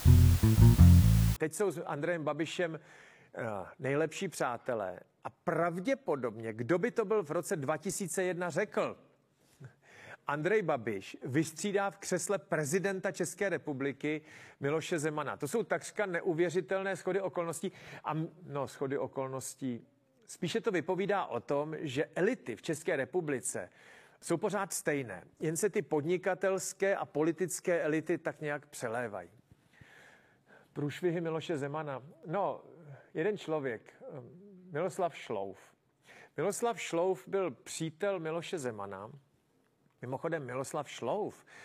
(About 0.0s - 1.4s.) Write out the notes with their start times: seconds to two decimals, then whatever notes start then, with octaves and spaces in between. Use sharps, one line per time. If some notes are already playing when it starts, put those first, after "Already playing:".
0.06 F1 B2
0.43 A2
0.58 A1 A#2
0.78 F2 C3
1.02 A1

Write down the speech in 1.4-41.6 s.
Teď jsou s Andrejem Babišem eh, nejlepší přátelé a pravděpodobně, kdo by to byl v roce 2001 řekl, Andrej Babiš vystřídá v křesle prezidenta České republiky Miloše Zemana. To jsou takřka neuvěřitelné schody okolností. A no, schody okolností. Spíše to vypovídá o tom, že elity v České republice jsou pořád stejné, jen se ty podnikatelské a politické elity tak nějak přelévají. Průšvihy Miloše Zemana. No, jeden člověk, Miloslav Šlouf. Miloslav Šlouf byl přítel Miloše Zemana, Mimochodem Miloslav Šlouf